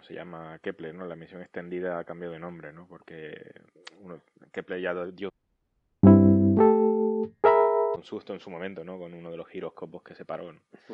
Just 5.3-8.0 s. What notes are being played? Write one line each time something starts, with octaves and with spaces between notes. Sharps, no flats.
G2 G3 C4 E4
A3 G4 A4
G#4 A#4 E5 A#5 B5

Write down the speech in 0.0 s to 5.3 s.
se llama Kepler, ¿no? La misión extendida ha cambiado de nombre, ¿no? Porque uno, Kepler ya dio